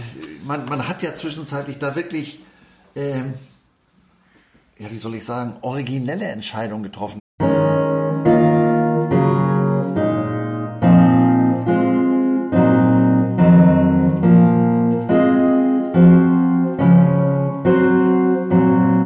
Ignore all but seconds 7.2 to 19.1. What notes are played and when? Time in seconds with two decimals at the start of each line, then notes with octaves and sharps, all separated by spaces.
7.40 D#3 G#3 C#4
8.25 D#3 A#3 F4 A#4
9.11 C#3 F#3 A#3 C#4 G#4
9.96 A#2 G#3 D#4
10.82 A#2 F3 C4 D#4
11.66 G#3 C4 F4
12.52 A#2 F#3 C4 D#4
13.38 F2 D#3 F#3 C4
14.23 A#2 F3 A#3
15.09 G#3 C4 F4 G#4 D#5
15.94 F3 C4 F#4 C5
16.79 C#3 F3 G#3 C#4
17.65 F#3 C4 F#4 C5
18.50 A#2 F#3 C4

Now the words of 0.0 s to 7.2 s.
man, man hat ja zwischenzeitlich da wirklich, ähm, ja, wie soll ich sagen, originelle Entscheidungen getroffen.